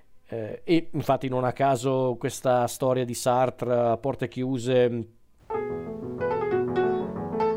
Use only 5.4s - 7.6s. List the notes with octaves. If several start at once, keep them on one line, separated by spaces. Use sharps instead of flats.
A4
B2 G#4
E2
A3
B2
E2 B4
B2 A4
G#4
B2 F#4
E2
F#4
A3
F#1
E2
A3
A4